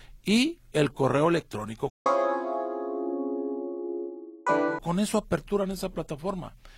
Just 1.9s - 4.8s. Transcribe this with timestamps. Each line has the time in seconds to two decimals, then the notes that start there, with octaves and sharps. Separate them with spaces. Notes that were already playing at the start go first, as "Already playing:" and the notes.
2.06 C4 C#4 E4 F4 G#4 C#5
4.46 D3 E3 D4 G4 B4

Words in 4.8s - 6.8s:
Con eso aperturan esa plataforma.